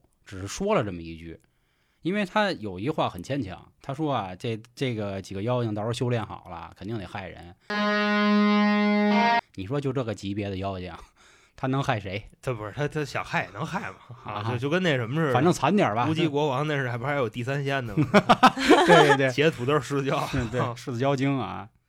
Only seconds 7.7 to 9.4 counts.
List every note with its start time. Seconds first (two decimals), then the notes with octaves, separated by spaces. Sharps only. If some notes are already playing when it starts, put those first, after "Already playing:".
Already playing: G#3
9.11 A#3